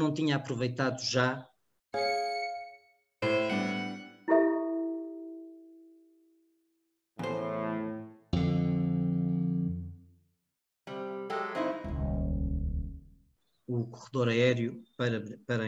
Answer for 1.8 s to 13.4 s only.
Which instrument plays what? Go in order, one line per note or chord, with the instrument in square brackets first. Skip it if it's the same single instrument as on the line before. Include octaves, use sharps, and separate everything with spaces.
[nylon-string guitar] G#4 [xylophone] C#5 [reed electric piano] F5 [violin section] C#7
[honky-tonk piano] A2 [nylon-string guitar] E4 [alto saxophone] C5
[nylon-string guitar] G3 B3 D4 [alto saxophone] F#5
[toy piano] E4 F4 G4 A4 E5
[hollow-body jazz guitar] E2 C5 [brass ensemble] A2
[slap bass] F2 D3
[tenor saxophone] C3 [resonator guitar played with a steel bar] G3
[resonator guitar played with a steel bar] F#3 G#3 G4 [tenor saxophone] A4
[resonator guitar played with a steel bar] G2 D#4 E4 [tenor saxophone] C4
[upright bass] D#1 C#2